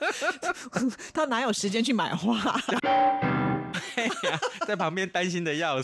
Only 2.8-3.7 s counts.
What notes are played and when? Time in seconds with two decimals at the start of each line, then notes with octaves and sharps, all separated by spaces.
2.84 D4 A#4 C#5 D5 G5
3.22 E2 C3 D#3 G3 B3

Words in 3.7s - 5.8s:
对呀，在旁边担心的要死。